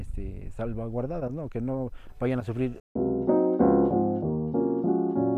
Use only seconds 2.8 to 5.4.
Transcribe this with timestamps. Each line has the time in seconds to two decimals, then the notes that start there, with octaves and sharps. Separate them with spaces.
2.95 C#2 C3 F#3
3.27 F#3 C4 D#4
3.59 C#2 C#3 F3 C4 F#4
3.90 G#2 F3 C4 F4
4.22 D#2 D#3 A#3
4.52 C3 F#3 A#3 C#4 F4
4.84 F3 G#3 C#4 F#4
5.15 A#2 F#3 C#4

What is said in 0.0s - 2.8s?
este, salvaguardadas, ¿no? que no vayan a sufrir